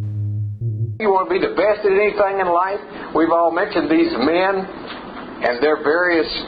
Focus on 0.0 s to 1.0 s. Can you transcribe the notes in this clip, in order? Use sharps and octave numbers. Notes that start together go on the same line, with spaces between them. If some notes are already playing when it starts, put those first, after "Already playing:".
Already playing: G#2
A#2
G#2
A#2